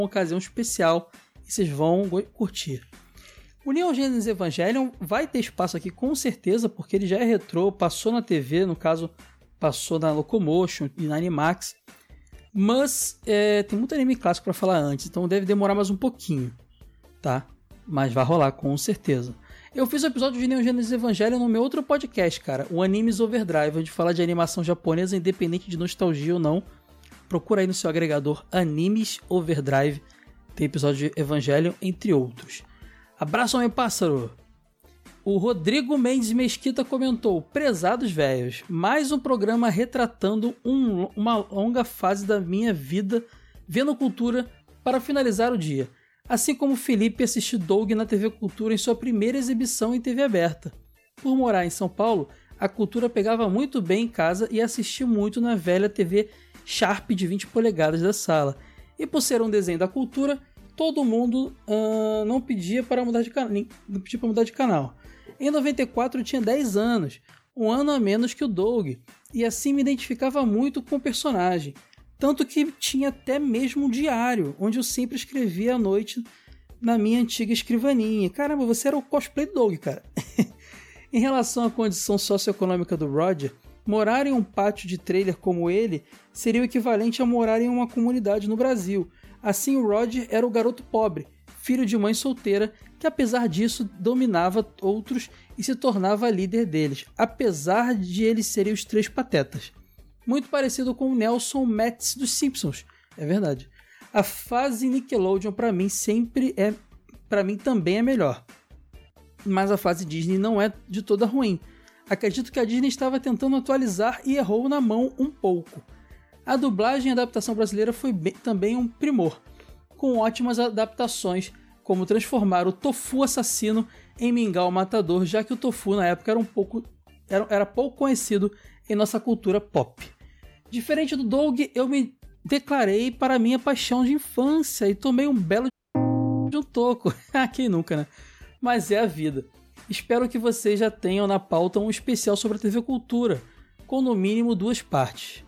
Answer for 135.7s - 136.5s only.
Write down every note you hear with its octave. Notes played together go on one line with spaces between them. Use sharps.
A#2 C4 D#4